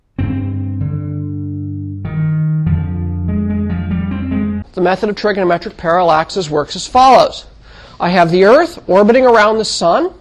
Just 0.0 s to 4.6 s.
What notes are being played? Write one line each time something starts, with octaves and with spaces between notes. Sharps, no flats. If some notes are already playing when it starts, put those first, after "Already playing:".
G2 D3 C4
D3
D#3
F2 D3 F3
G#3
G#3
F3
G3
C4
G#3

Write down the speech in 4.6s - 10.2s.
the method of trigonometric parallaxes works as follows. I have the Earth orbiting around the Sun.